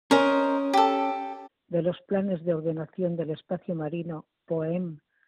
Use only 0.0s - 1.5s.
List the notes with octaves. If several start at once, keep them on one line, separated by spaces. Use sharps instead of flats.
C#4 A#4 C5 D#5
G4 A4